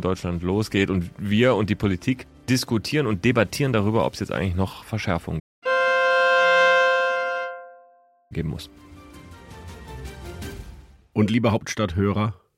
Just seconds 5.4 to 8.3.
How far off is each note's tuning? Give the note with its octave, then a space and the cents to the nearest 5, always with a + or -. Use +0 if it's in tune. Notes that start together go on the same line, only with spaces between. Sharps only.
C5 +0 F5 +0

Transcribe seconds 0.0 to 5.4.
Deutschland losgeht. Und wir und die Politik diskutieren und debattieren darüber, ob es jetzt eigentlich noch Verschärfungen